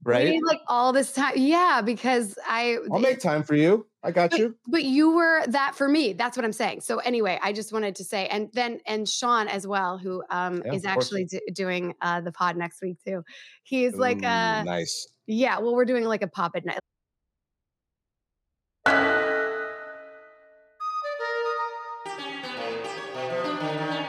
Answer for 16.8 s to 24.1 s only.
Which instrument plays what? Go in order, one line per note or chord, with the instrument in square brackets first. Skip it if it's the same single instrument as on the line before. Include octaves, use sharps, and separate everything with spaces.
[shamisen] C#4 E4 G4 [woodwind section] A4 D#5 [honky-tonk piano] F#6 B6
[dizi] D#6
D5
A#4
D#6
A#5
[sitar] G4
C#4
B3
A2
G4
C#5
B2
F3
D4
D3
D#3
C#4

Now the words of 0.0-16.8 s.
Right need like all this time. Yeah, because I, i'll make time for you i got you but you were that for me. That's what I'm saying. So anyway, I just wanted to say, and then, and Sean as well, who um, Yeah, is actually doing uh, the pod next week too. He's like, Ooh, uh, nice Yeah, well, we're doing like a pop at night.